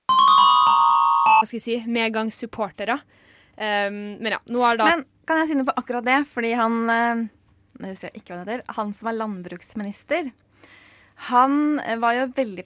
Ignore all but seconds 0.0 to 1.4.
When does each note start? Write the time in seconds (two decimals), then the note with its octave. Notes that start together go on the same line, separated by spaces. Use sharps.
0.09 C6
0.19 C#6
0.28 D#6
0.38 B5
0.67 A#5
1.26 A5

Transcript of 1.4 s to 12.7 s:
skal jeg si, medgangssupportere. Um, men ja, nå har da Men kan jeg si noe på akkurat det? Fordi han eh, Nå husker jeg ikke hva han heter. Han som er landbruksminister. Han eh, var jo veldig